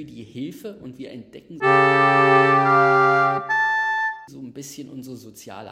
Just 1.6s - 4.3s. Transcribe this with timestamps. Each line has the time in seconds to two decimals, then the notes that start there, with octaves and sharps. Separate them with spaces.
1.62 C#3 G4 A4
2.66 F5
3.50 A5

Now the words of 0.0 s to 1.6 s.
die Hilfe und wir entdecken